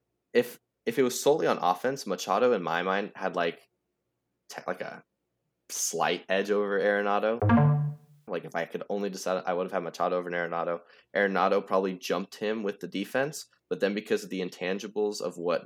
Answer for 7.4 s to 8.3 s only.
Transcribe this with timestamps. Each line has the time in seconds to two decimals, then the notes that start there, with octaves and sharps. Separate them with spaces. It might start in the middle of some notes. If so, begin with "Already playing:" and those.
7.42 G#2
7.49 A#3
7.57 D3